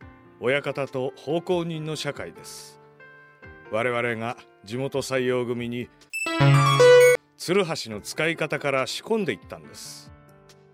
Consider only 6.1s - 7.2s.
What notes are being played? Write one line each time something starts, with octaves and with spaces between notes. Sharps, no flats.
E7
E4
C#3
D6
C#6
B4
C#7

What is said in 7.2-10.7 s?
鶴橋の使い方から仕込んでいったんです。